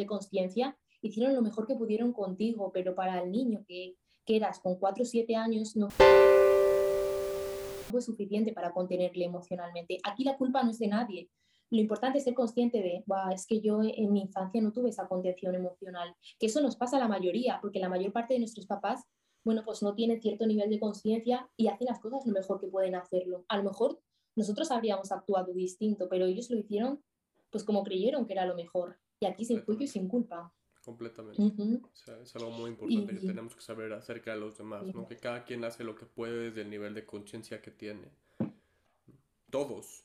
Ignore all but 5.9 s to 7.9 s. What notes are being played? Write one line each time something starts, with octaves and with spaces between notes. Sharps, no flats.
G4 B4 C5 D5 A5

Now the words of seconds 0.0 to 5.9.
conciencia, hicieron lo mejor que pudieron contigo, pero para el niño que eras con 4 o 7 años no